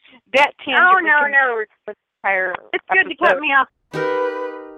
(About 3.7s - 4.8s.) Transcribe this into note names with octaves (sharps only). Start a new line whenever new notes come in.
D#4 G4 A#4 B4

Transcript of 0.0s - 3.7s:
that tangent. Oh no, no. Entire it's good to cut me off